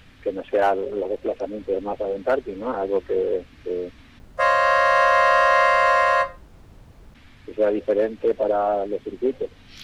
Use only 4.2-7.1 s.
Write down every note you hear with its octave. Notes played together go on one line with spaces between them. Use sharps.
C5 C#5 D#5 F5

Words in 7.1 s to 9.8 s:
que sea diferente para los circuitos.